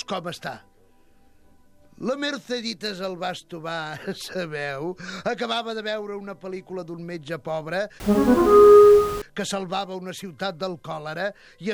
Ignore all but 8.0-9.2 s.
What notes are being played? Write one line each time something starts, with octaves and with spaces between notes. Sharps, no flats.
G#3
C#4
B3
F4
G#4